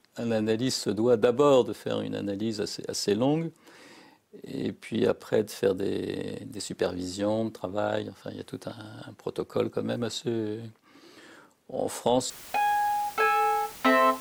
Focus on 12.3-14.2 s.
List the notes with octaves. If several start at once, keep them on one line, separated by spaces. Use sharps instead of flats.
G#5
A4 G#5
C4 A4 E5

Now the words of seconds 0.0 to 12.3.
un analyste se doit d'abord de faire une analyse assez, assez longue, et puis après de faire des, des, supervisions de travail. Enfin, il y a tout un, un protocole quand même assez en France,